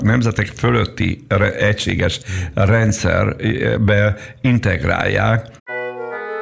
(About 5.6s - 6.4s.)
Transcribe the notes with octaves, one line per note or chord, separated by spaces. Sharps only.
B2 B4
A#4
G#3 B3
A4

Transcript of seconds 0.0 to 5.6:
nemzetek fölötti egységes rendszerbe integrálják